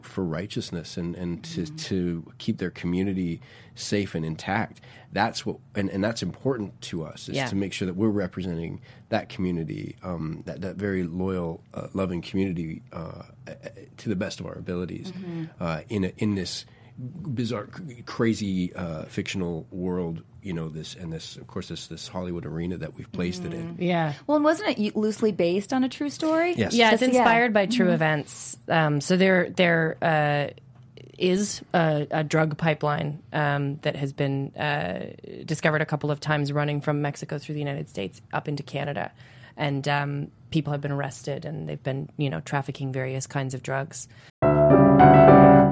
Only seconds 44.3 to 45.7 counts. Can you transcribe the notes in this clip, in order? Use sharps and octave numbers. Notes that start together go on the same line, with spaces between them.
D2 E5
C#3 G3 D5
D2 F#5
E5
C#3 G3 D5
D5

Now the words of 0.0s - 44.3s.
for righteousness and and to to keep their community safe and intact. That's what, and, and that's important to us is Yeah. to make sure that we're representing that community, um, that that very loyal, uh, loving community, uh, to the best of our abilities, uh, in a, in this bizarre, crazy uh, fictional world. You know this, and this, of course, this this Hollywood arena that we've placed it in. Yeah. Well, and wasn't it loosely based on a true story? Yes. Yeah, it's That's- yeah. inspired by true events. Um, so there, there uh, is a, a drug pipeline um, that has been uh, discovered a couple of times, running from Mexico through the United States up into Canada, and um, people have been arrested, and they've been, you know, trafficking various kinds of drugs.